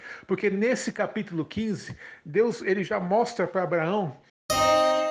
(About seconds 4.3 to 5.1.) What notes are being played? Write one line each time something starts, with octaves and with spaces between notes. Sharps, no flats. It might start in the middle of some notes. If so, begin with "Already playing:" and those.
C4 D#4 D#5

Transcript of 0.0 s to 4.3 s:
porque nesse capítulo 15, Deus ele já mostra para Abraão